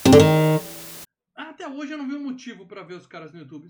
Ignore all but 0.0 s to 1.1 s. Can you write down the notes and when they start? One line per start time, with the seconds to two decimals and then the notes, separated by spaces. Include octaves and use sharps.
0.05 C3
0.12 D3
0.20 D#3